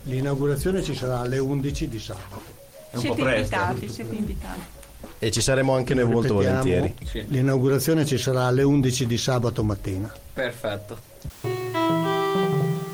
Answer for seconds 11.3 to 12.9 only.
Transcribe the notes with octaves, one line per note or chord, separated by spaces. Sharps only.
A#2 C#3 F#4
E4
C#3 E3
G4
F#3
E3
D3
C#3 E3